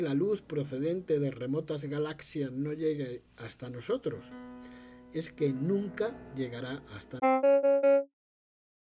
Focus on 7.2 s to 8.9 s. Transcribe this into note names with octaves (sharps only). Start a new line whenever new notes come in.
C4
C#4
C#4
C#4